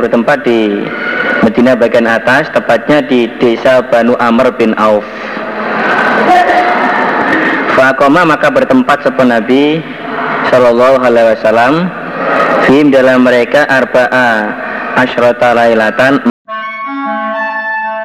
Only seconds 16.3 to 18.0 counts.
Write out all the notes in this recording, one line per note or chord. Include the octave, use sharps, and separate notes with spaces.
A3
C#6
C#4
A3
A5
A5
A3